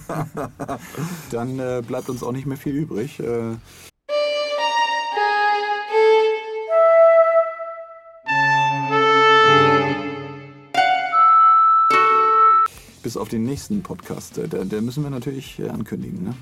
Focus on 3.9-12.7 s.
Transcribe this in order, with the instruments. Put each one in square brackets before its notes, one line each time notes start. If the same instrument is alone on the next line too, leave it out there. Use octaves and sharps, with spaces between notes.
[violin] D5
A#5
G#4
A4
[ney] E5
[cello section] C#3 [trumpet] A5
[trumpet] A4
[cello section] G2 C#3 G#4
[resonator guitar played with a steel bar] F5 F#5
[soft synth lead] E6
[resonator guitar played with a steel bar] F#4 A4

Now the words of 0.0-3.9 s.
dann äh, bleibt uns auch nicht mehr viel übrig. Äh,